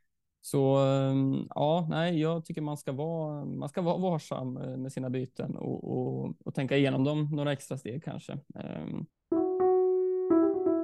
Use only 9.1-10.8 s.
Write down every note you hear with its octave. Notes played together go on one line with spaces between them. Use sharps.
E4
F#4
F#4
E4
G4
F#4
E4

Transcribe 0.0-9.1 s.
så ehm, ja, nej, jag tycker man ska vara, man ska vara varsam eh, med sina byten och, och, och tänka igenom dem några extra steg kanske.